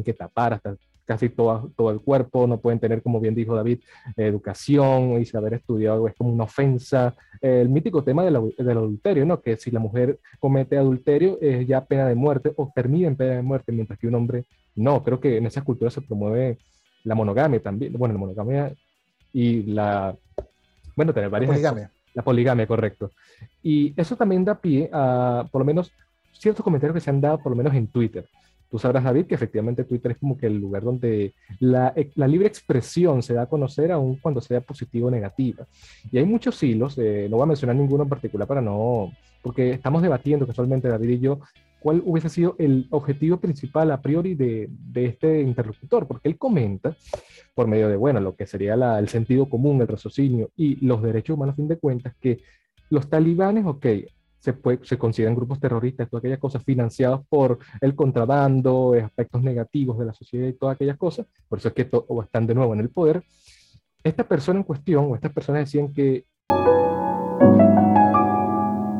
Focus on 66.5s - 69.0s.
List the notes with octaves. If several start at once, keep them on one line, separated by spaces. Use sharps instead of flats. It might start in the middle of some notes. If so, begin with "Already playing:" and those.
Already playing: F#2 G#5 A5 D6
B4
G#2 F#3 B3 C#5
E5
F#5
G#5
D6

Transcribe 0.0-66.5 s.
que tapar hasta casi todo, todo el cuerpo, no pueden tener, como bien dijo David, educación y saber estudiado es como una ofensa. el mítico tema del, adulterio, ¿no? Que si la mujer comete adulterio es ya pena de muerte o termina en pena de muerte, mientras que un hombre no. Creo que en esas culturas se promueve la monogamia también, bueno, la monogamia y la, bueno, tener varias... La poligamia, correcto. Y eso también da pie a, por lo menos, ciertos comentarios que se han dado, por lo menos en Twitter. Tú sabrás, David, que efectivamente Twitter es como que el lugar donde la, la libre expresión se da a conocer aun cuando sea positiva o negativa. Y hay muchos hilos, eh, no voy a mencionar ninguno en particular para no, porque estamos debatiendo casualmente, David y yo, cuál hubiese sido el objetivo principal a priori de, de este interlocutor, porque él comenta por medio de, bueno, lo que sería el sentido común, el raciocinio y los derechos humanos, a fin de cuentas, que los talibanes, ok, se, se consideran grupos terroristas, todas aquellas cosas financiados por el contrabando, aspectos negativos de la sociedad y todas aquellas cosas, por eso es que están de nuevo en el poder. Esta persona en cuestión, o estas personas decían que,